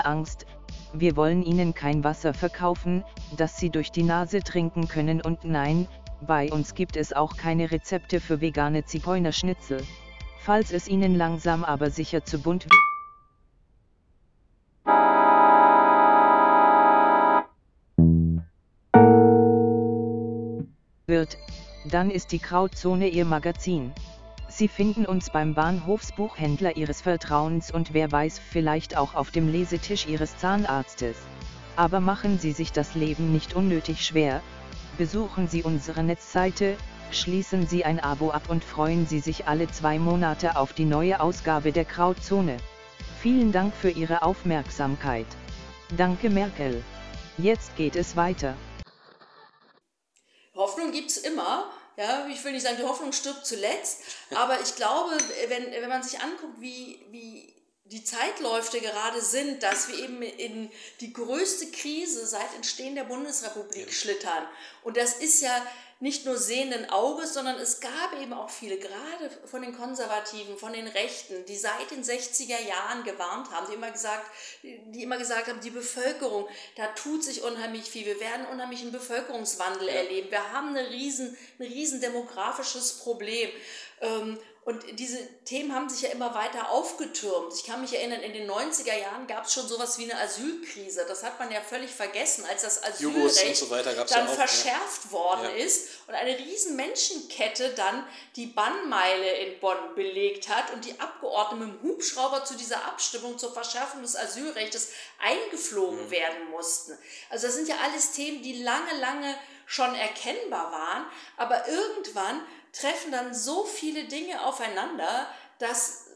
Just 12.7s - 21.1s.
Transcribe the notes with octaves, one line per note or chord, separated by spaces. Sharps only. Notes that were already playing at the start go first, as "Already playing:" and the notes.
D6 C#7
G3 B3 C#4 D#4 E4 G#4
E2
A2 A#3 E4 A4 A#4 F#5